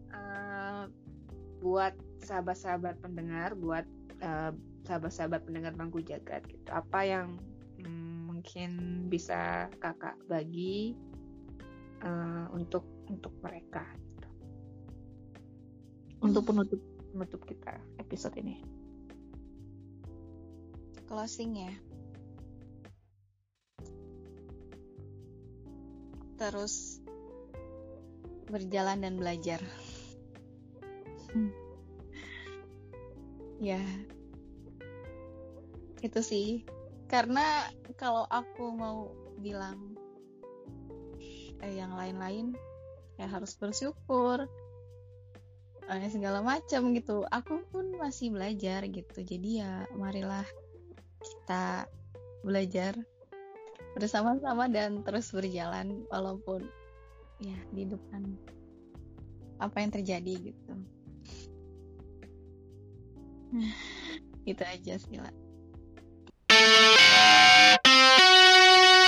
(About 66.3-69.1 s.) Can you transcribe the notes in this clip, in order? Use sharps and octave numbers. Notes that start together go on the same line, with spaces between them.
A3 A4
C5 F#5
C4
F#4